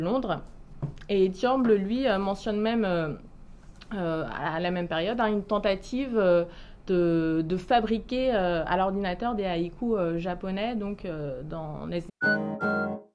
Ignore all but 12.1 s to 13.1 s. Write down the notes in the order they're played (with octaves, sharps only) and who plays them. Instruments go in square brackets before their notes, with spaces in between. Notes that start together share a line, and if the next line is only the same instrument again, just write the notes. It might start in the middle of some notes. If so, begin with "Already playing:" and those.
[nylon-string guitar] F#2 D#3 G#3 [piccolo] F#6
[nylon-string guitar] F#2 D#3 G#3 [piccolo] F6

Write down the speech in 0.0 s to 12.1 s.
Londres. Et Thiorble, lui, euh, mentionne même, euh, euh, à la même période, hein, une tentative de, fabriquer à l'ordinateur des haïkus japonais, donc dans les